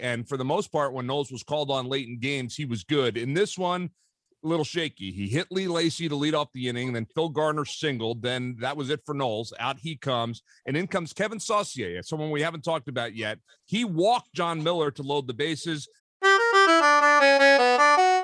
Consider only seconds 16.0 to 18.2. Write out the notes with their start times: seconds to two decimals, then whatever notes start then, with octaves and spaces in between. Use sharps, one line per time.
16.23 G4
16.38 A#4
16.53 G4
16.67 E4
16.81 D4
17.01 D4
17.20 C#4
17.39 C#4
17.59 B3
17.78 D4
17.97 F#4